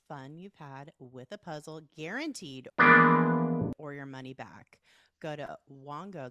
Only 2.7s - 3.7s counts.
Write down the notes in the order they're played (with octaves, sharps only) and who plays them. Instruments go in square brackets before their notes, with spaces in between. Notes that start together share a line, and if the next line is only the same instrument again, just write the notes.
[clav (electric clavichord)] E3 F3 G#3 A#3 B3 D4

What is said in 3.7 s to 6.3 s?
or your money back. Go to Wongo,